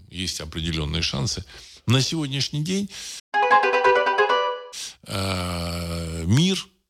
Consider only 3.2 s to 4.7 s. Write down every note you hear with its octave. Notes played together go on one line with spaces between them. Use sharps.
G#4
B4
G#4 C5
G4 B4
G4 B4
G4 B4
B4 D5
G4 B4
G#4 C5
B4 D5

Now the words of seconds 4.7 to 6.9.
э, мир